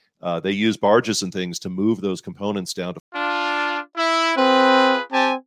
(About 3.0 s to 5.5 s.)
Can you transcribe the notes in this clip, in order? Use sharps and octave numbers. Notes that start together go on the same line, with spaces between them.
D4 F4
E4
C4 F4 G#4 B4
C4 G4 G#5 A5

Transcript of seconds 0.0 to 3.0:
Uh, they use barges and things to move those components down to